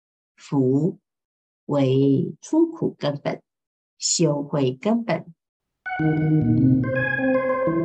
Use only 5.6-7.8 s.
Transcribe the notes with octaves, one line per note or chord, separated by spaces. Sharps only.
F#5
D#3
D#3
A#2
C3
C5
G#5
C4
C5
C5
E3